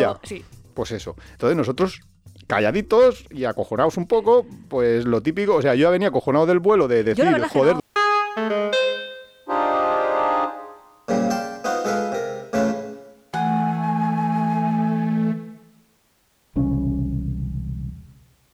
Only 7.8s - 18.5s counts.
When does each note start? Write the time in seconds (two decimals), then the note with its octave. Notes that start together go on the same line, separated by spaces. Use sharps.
7.96 G#4
8.37 A3
8.50 G#3
8.73 C5
9.49 D4 D#4 F4 G4 G#4 C5
11.08 A#2 C#3 F3 G3
11.30 D5 F5 G5 A5 C6
11.64 B3 D#4 F4 F#4 C5
11.85 G#3 F4 A4 B4 F5
12.12 C3 A#4
12.53 A2 C#3 E3 A3 F4 B4
13.34 E3 A3 F#5 G#5
16.56 E1 C2 C#3 C#4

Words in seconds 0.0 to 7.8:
olla. Sí. Pues eso. Entonces nosotros calladitos y acojonados un poco, pues lo típico, o sea, yo ya venía acojonado del vuelo de decir, joder, no.